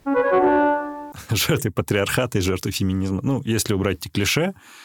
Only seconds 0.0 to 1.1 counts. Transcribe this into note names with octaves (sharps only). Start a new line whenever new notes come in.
C#4
B4
C#5
F#4
D4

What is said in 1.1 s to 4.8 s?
жертвой патриархата и жертвой феминизма? Ну, если убрать эти клише,